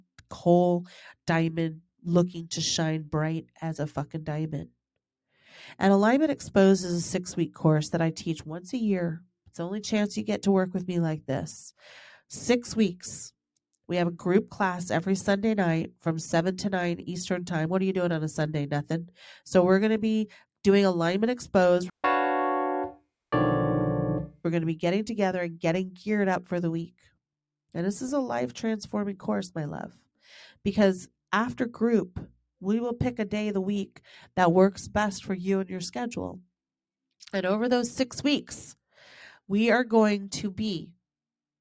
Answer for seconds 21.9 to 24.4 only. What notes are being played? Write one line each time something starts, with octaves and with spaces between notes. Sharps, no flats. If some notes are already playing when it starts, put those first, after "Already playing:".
D4 F#4 B4 C#5 F5 A5
B1 D3 D#3 F3 C#5 D5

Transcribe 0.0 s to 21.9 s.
coal diamond looking to shine bright as a fucking diamond and Alignment Exposed is a six week course that I teach once a year. It's the only chance you get to work with me like this. Six weeks. We have a group class every Sunday night from 7 to 9 Eastern Time. What are you doing on a Sunday? Nothing. So we're going to be doing Alignment Exposed.